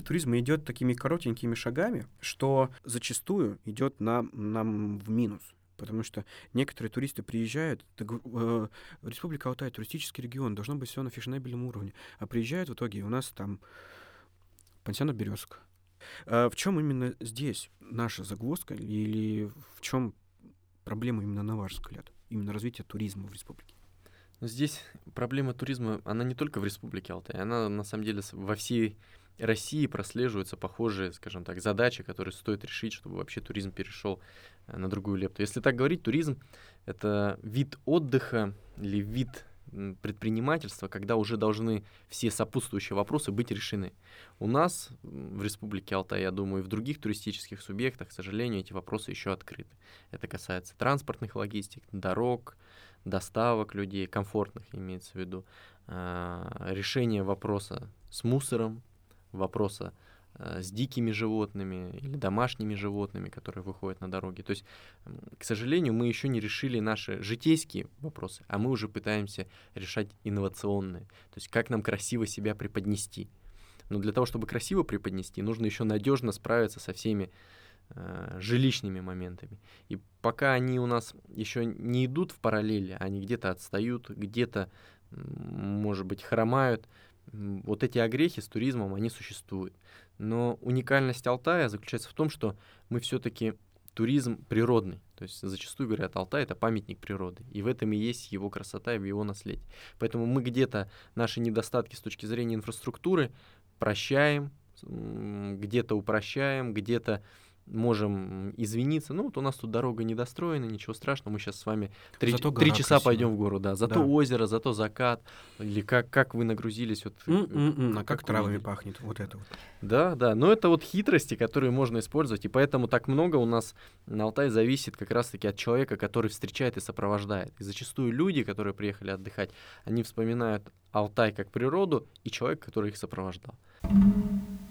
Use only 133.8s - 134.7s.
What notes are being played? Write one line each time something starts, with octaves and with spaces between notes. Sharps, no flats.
E4
G3
A#3
G#3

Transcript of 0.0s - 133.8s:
туризма идет такими коротенькими шагами, что зачастую идет нам, нам в минус. Потому что некоторые туристы приезжают, так, э, Республика Алтай, туристический регион, должно быть все на фешенебельном уровне. А приезжают в итоге, у нас там пансионат Березка. в чем именно здесь наша загвоздка или в чем проблема именно на ваш взгляд? Именно развитие туризма в республике? Но здесь проблема туризма, она не только в Республике Алтай, она на самом деле во всей России прослеживаются похожие, скажем так, задачи, которые стоит решить, чтобы вообще туризм перешел э, на другую лепту. Если так говорить, туризм— это вид отдыха или вид предпринимательства, когда уже должны все сопутствующие вопросы быть решены. У нас в Республике Алтай, я думаю, и в других туристических субъектах, к сожалению, эти вопросы еще открыты. Это касается транспортных логистик, дорог, доставок людей, комфортных имеется в виду, а, решение вопроса с мусором, вопроса а, с дикими животными или домашними животными, которые выходят на дороги. То есть, к сожалению, мы еще не решили наши житейские вопросы, а мы уже пытаемся решать инновационные. То есть, как нам красиво себя преподнести. Но для того, чтобы красиво преподнести, нужно еще надежно справиться со всеми э, жилищными моментами. И пока они у нас еще не идут в параллели, они где-то отстают, где-то, может быть, хромают, вот эти огрехи с туризмом, они существуют. Но уникальность Алтая заключается в том, что мы все-таки туризм природный. То есть зачастую говорят, Алтай это памятник природы. И в этом и есть его красота и его наследии. Поэтому мы где-то наши недостатки с точки зрения инфраструктуры прощаем, где-то упрощаем, где-то можем извиниться. Ну, вот у нас тут дорога недостроена, ничего страшного, мы сейчас с вами три, три часа пойдем в гору, да. Зато да. озеро, зато закат, или как, как вы нагрузились. Вот, Mm-mm, а как, травами пахнет, вот это вот. Да, да, но это вот хитрости, которые можно использовать, и поэтому так много у нас на Алтай зависит как раз-таки от человека, который встречает и сопровождает. И зачастую люди, которые приехали отдыхать, они вспоминают Алтай как природу и человек, который их сопровождал.